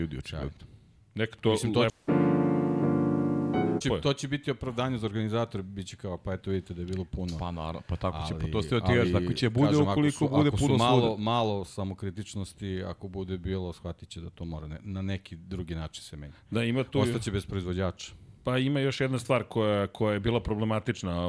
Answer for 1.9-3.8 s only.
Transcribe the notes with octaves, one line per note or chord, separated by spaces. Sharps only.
G2 D3 F3 A#3 C#4
G2 D3 F3 A#3 C#4
A2 F3 G#3 C4 F#5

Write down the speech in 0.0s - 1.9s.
ljudi očigledno. Neka to, Mislim, to lepo